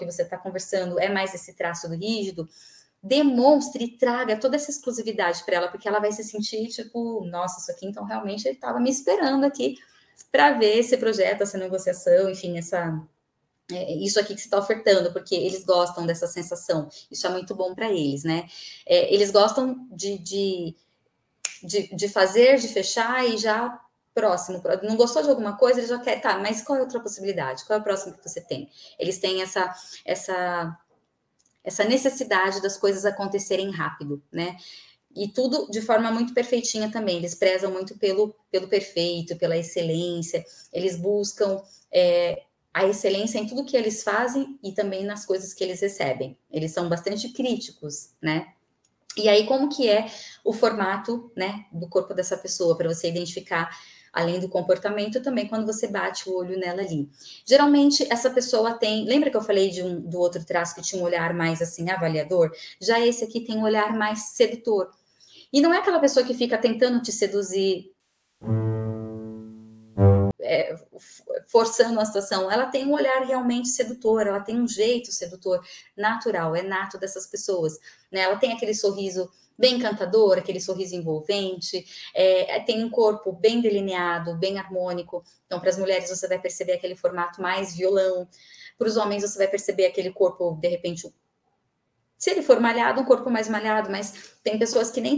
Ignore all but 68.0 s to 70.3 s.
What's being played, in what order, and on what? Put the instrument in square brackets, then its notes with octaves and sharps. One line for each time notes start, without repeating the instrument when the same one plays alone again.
[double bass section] A2
G2